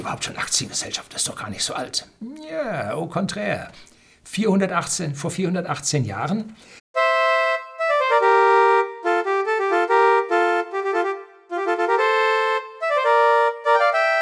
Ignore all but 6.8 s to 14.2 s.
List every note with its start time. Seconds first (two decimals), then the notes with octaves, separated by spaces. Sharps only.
6.96 C5 E5
7.80 E5
7.89 D5
8.00 C5
8.10 A#4 D5
8.21 G4 A#4
9.05 F4 A4
9.26 G4
9.46 A4
9.59 G4
9.71 F4 A4
9.89 G4 A#4
10.30 F4 A4
10.73 G4
10.84 G4
10.93 F4 A4
11.04 G4
11.51 F4
11.57 G4
11.66 F4 A4
11.78 F4 A4
11.88 G4 A#4
11.98 A4 C5
12.82 E5
12.90 D5
12.96 C5
13.04 A#4 D5
13.65 A#4 D5
13.75 G5
13.80 D5 F5
13.93 E5 G5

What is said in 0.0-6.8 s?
überhaupt schon Aktiengesellschaft? Das ist doch gar nicht so alt. Ja, yeah, au contraire. 418, vor 418 Jahren